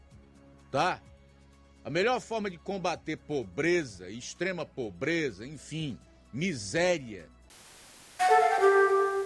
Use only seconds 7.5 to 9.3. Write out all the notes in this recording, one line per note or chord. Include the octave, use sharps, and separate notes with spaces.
F#5
A4
F5
G5
G4